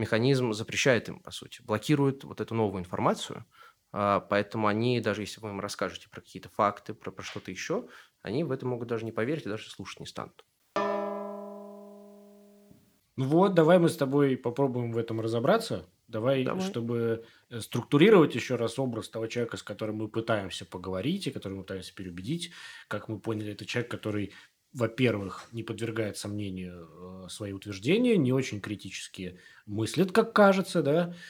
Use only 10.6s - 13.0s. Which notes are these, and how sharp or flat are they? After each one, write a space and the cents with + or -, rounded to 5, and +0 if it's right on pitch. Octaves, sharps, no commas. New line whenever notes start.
G#3 -35 E4 +0 D5 +0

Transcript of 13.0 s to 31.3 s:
Ну вот, давай мы с тобой попробуем в этом разобраться. Давай, Давай. чтобы э, структурировать еще раз образ того человека, с которым мы пытаемся поговорить и которым мы пытаемся переубедить. Как мы поняли, это человек, который во-первых, не подвергает сомнению э, свои утверждения, не очень критически мыслит, как кажется, да,